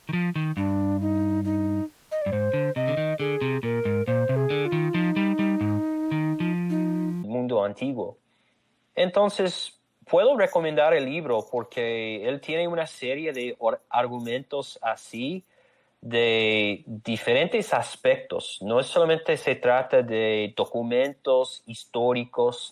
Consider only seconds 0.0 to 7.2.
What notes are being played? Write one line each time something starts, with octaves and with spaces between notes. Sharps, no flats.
D#3
F3
D#3
G2 D4
D#4
D#4
D#5
G2 D5
G#2 C5
D3
C3 D#5
D3
D#3
D3 G#4
C3
A#2 A#4
G#2
A#2 C5
C3
G#4
D3
F4
D#3
F3 D#4
G3
G3
G#2
D#3
F3
D#4